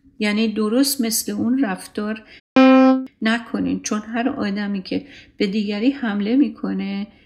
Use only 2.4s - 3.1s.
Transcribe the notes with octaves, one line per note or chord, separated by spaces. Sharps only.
C4